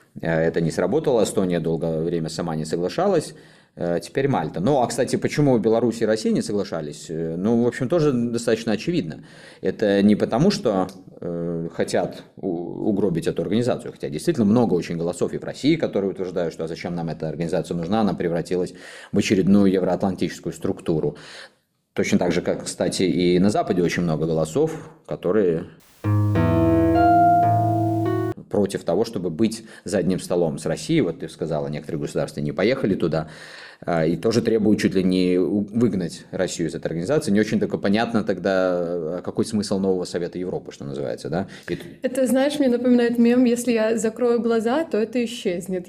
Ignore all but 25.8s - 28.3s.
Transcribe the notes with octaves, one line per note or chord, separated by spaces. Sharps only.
G#2
E2
F5
A2
F#4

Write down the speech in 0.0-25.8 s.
э, это не сработало, Эстония долгое время сама не соглашалась, э, теперь Мальта. Ну, а, кстати, почему Беларусь и Россия не соглашались? Ну, в общем, тоже достаточно очевидно. Это не потому, что э, хотят угробить эту организацию, хотя действительно много очень голосов и в России, которые утверждают, что а зачем нам эта организация нужна, она превратилась в очередную евроатлантическую структуру. Точно так же, как, кстати, и на Западе очень много голосов, которые